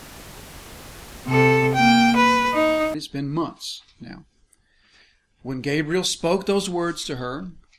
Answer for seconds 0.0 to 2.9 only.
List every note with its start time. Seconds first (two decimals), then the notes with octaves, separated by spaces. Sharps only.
1.27 C3 A4
1.74 A#3 G5
2.16 B4
2.54 D#4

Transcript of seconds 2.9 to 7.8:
It's been months now. When Gabriel spoke those words to her